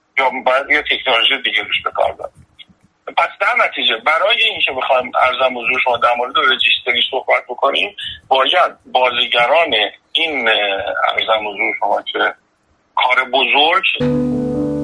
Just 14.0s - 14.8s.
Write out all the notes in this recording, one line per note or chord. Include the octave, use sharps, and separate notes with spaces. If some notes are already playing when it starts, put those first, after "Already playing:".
Already playing: D2 B3
D3
A3
D4